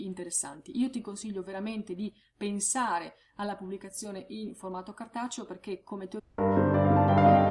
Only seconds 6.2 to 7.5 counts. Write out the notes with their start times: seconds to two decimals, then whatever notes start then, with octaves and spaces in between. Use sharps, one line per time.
6.38 G2 A#4
6.56 D3 C5
6.74 G2 D5
6.85 F5
6.91 D3
6.96 A5
7.08 G2 G5
7.18 F5
7.26 D3 D#5
7.34 G5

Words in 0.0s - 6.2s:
interessanti. Io ti consiglio veramente di pensare alla pubblicazione in formato cartaceo perché, come ti ho